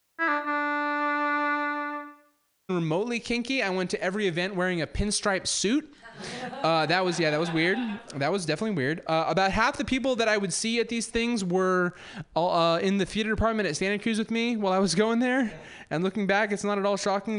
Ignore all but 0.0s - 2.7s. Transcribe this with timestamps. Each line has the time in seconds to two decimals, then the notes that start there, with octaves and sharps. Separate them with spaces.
0.19 E4
0.28 D4
0.46 D4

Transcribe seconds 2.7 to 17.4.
remotely kinky, I went to every event wearing a pinstripe suit. Uh, that was yeah, that was weird. That was definitely weird. Uh, about half the people that I would see at these things were uh, in the theater department at Santa Cruz with me while I was going there. And looking back, it's not at all shocking